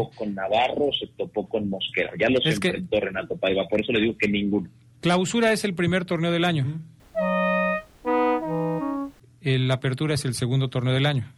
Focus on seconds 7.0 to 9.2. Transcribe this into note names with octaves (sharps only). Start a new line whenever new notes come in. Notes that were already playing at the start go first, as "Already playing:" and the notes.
F#3 D#5
B3 D#4
E3 D#4
C#4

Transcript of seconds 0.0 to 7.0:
topó con Navarro, se topó con Mosquera. Ya los Es que- enfrentó Renato Paiva, por eso le digo que ninguno. Clausura es el primer torneo del año.